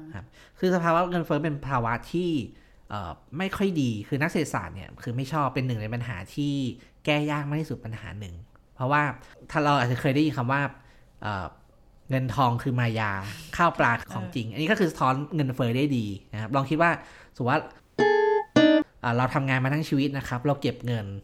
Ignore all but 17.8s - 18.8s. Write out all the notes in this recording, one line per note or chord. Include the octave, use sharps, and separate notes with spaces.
G#4 A4
D4 D#4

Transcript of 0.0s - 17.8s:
ครับคือสภาวะเงินเฟ้อเป็นภาวะที่เอ่อไม่ค่อยดีคือนักเศรษฐศาสตร์เนี่ยคือไม่ชอบเป็นหนึ่งในปัญหาที่แก้ยากมากที่สุดปัญหาหนึ่งเพราะว่าถ้าเราอาจจะเคยได้ยินคำว่าเอ่อเงินทองคือมายาข้าวปลาของจริง อันนี้ก็คือสะท้อนเงินเฟ้อได้ดีนะครับลองคิดว่าสมมติว่า